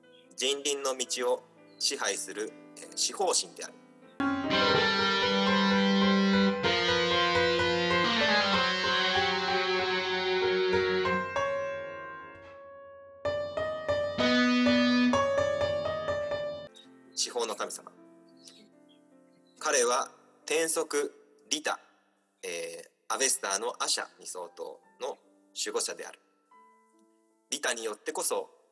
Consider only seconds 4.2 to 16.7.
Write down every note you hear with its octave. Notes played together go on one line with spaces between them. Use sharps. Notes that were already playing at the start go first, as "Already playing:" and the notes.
Already playing: C4 C#4
D#4
G3 C5
B4
A#4
G3 A4
A#4
B4
C5
B4
C5
B4
F3 A#4
B4
C5
B4
B4
C5
A#3
A3 D5
G#3
G3
F#3 C5
C5
G4
G4
F#4
A#4
A#4
C5
C#5
D5
D#5
D5
B3 D#5
D5
C#5
D5
D5
D#5
D5
D5